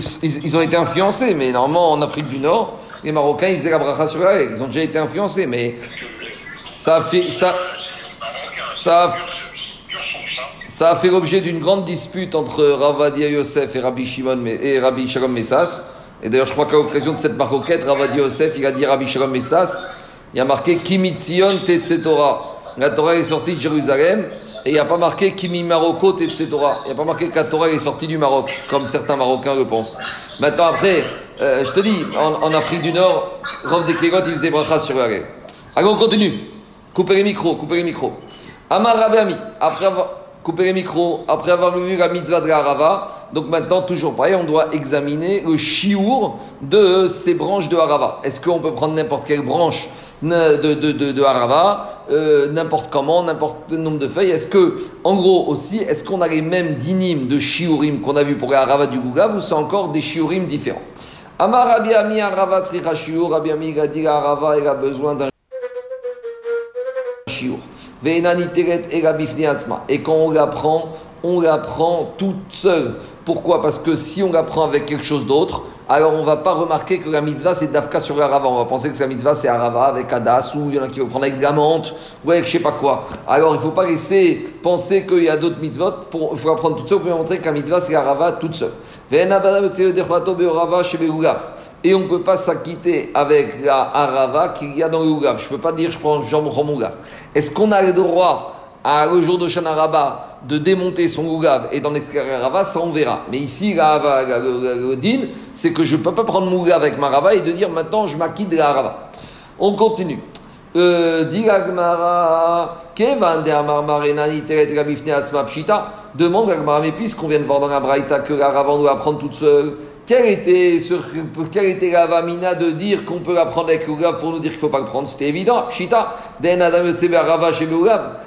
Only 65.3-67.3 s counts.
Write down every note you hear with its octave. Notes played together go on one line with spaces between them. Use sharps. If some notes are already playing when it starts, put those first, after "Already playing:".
C5
B4
B4
C5
B4
A#4
A#4
B4
C5
C5
B4